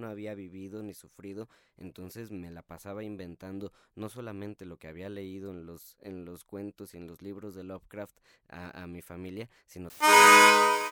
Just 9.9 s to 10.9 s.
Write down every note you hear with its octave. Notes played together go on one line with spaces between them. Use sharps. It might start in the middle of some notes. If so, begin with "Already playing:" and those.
G#3 D#4 B4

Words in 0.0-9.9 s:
no había vivido ni sufrido, entonces me la pasaba inventando no solamente lo que había leído en los, en los cuentos y en los libros de Lovecraft a, a mi familia, sino